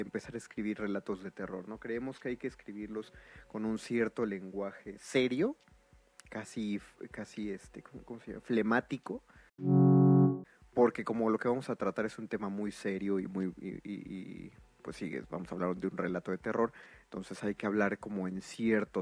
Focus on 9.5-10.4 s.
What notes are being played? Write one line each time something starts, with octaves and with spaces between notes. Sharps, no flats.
C#3 F#3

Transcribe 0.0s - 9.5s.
empezar a escribir relatos de terror, ¿no? Creemos que hay que escribirlos con un cierto lenguaje serio, casi, casi este, ¿cómo, se llama? flemático,